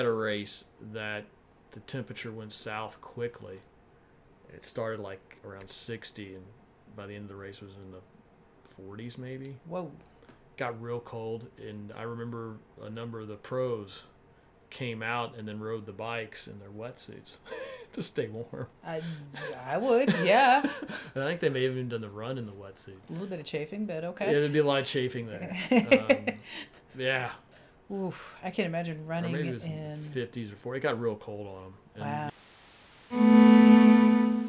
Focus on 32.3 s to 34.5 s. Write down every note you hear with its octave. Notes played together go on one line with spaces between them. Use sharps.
A3 B3